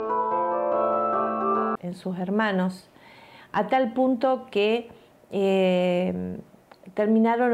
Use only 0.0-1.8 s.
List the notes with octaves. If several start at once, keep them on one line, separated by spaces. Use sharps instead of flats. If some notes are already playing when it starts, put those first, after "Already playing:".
Already playing: A2 A3 A4
B4
F3 C5
D5
A2 E5
E5
A3 G4
G4
A2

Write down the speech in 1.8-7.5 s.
en sus hermanos a tal punto que eh, terminaron